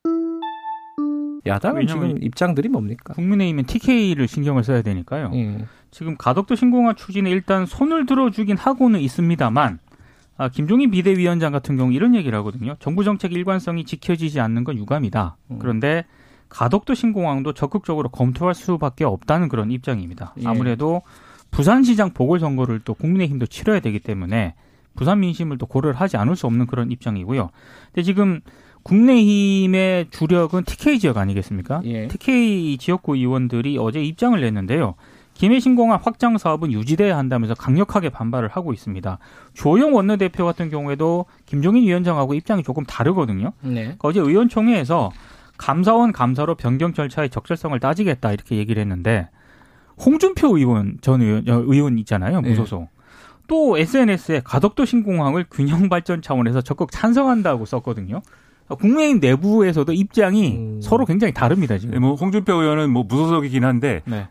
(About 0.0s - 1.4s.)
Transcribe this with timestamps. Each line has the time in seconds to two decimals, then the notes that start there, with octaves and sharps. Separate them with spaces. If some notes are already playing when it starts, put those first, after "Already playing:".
0.05 E4
0.42 A5
0.98 D4